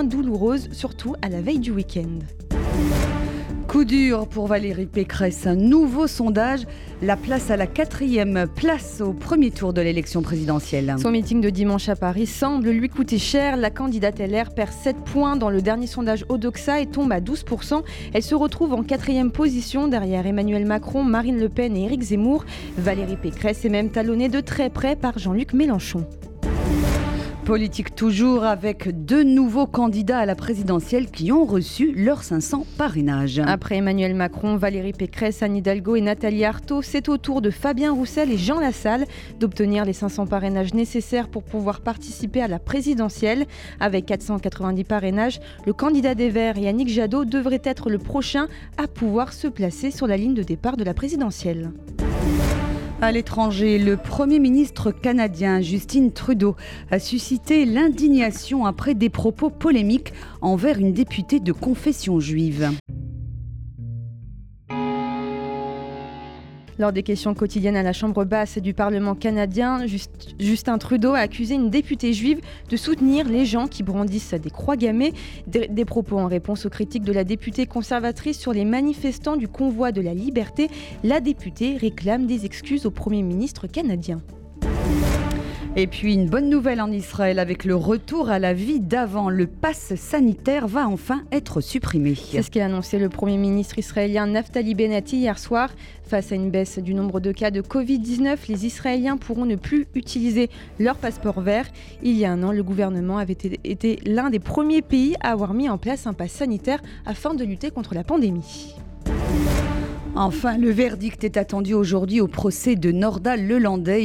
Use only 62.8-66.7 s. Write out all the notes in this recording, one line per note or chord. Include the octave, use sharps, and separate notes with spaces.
D1 A#1 D3 C4
A#2
G1
D2 C#3 B3 G#4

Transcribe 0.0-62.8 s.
douloureuses, surtout à la veille du week-end. Coup dur pour Valérie Pécresse. Un nouveau sondage la place à la quatrième place au premier tour de l'élection présidentielle. Son meeting de dimanche à Paris semble lui coûter cher. La candidate LR perd 7 points dans le dernier sondage Odoxa et tombe à 12%. Elle se retrouve en quatrième position derrière Emmanuel Macron, Marine Le Pen et Éric Zemmour. Valérie Pécresse est même talonnée de très près par Jean-Luc Mélenchon. Politique toujours avec deux nouveaux candidats à la présidentielle qui ont reçu leurs 500 parrainages. Après Emmanuel Macron, Valérie Pécresse, Anne Hidalgo et Nathalie Arthaud, c'est au tour de Fabien Roussel et Jean Lassalle d'obtenir les 500 parrainages nécessaires pour pouvoir participer à la présidentielle. Avec 490 parrainages, le candidat des Verts, Yannick Jadot, devrait être le prochain à pouvoir se placer sur la ligne de départ de la présidentielle. À l'étranger, le Premier ministre canadien Justin Trudeau a suscité l'indignation après des propos polémiques envers une députée de confession juive.